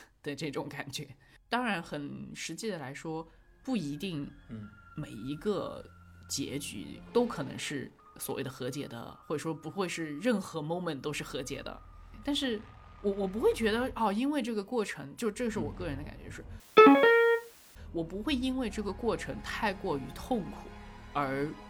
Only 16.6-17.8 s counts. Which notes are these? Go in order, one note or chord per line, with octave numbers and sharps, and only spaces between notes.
A4
C#4
C#5
A#4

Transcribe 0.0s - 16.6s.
的这种感觉。当然，很实际的来说，不一定，嗯，每一个结局都可能是。所谓的和解的，或者说不会是任何 moment 都是和解的，但是我我不会觉得哦，因为这个过程，就这是我个人的感觉是，